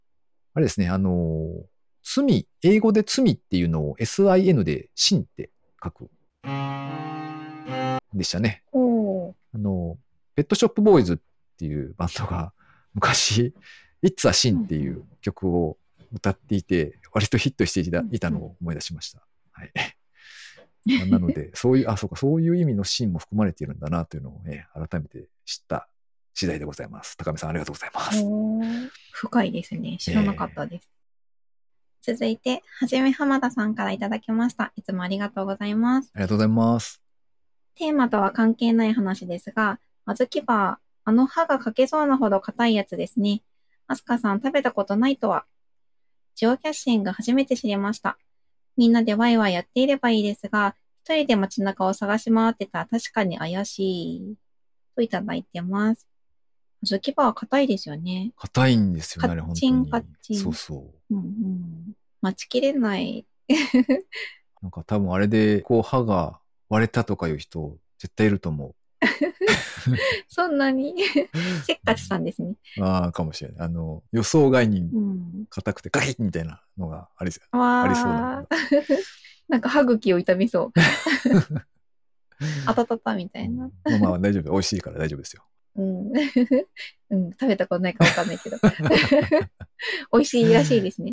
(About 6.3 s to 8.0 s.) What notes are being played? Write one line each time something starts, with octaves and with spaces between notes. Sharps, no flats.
C#3
D#3
C3 C4